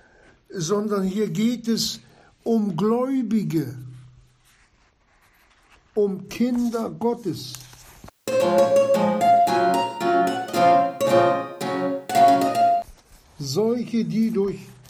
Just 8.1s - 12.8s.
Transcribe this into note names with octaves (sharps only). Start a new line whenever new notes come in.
C5
G#2 F3 G#3 C#5
C#5
C#5
G#2 F3 G#3 D#5
F5
C#3 F#3 C#4 F4 G#5
A#5
C#3 F#3 C#4 F4
F#5
D#5
C#3 F3 C4 F4 F5
C#5
C#3 F3 C4 F4 D#5
C#3 F#3 C#4
F#5
C#3 F#3 C#4 F5
F5
D#5
F5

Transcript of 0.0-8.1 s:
sondern hier geht es um Gläubige um Kinder Gottes,